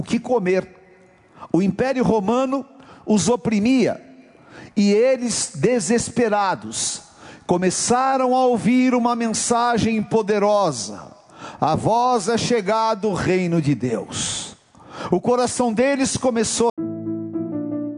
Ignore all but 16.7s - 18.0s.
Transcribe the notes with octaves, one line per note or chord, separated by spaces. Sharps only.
A2 E3 E4
E4
A#2 F3 E4
D4
D4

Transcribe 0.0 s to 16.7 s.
que comer. O Império Romano os oprimia e eles, desesperados, começaram a ouvir uma mensagem poderosa: a voz é chegada o reino de Deus. O coração deles começou